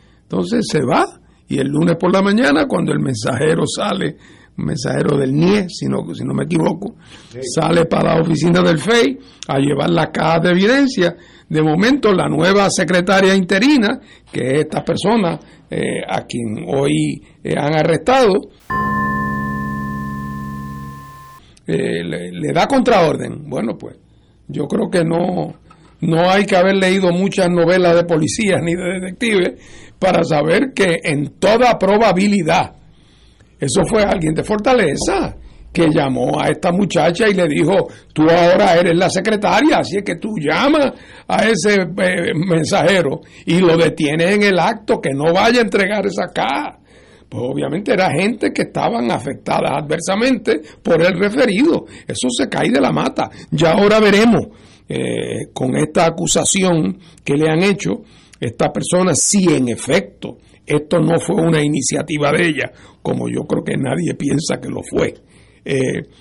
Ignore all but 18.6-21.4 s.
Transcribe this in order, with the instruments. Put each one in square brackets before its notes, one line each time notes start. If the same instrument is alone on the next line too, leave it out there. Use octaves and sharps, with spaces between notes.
[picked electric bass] G#1 C#2 [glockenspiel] C6 A6